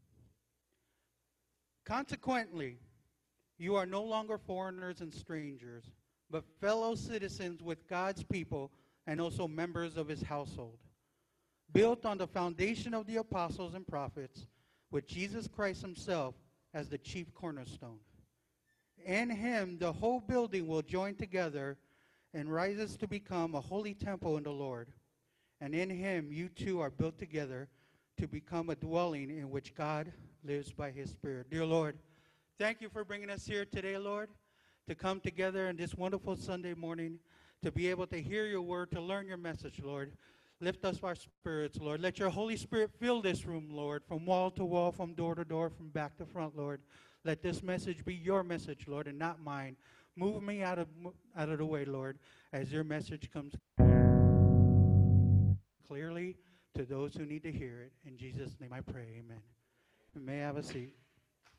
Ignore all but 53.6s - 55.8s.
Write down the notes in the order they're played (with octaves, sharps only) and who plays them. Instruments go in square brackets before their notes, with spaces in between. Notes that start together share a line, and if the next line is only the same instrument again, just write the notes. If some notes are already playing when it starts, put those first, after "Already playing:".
[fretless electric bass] G1 F#2 B2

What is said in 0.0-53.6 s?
Consequently, you are no longer foreigners and strangers, but fellow citizens with God's people and also members of his household, built on the foundation of the apostles and prophets, with Jesus Christ himself as the chief cornerstone. In him, the whole building will join together and rises to become a holy temple in the Lord. And in him, you two are built together to become a dwelling in which God lives by his Spirit. Dear Lord, thank you for bringing us here today, Lord, to come together in this wonderful Sunday morning, to be able to hear your word, to learn your message, Lord. Lift us our spirits, Lord. Let your Holy Spirit fill this room, Lord, from wall to wall, from door to door, from back to front, Lord. Let this message be your message, Lord, and not mine. Move me out of, out of the way, Lord, as your message comes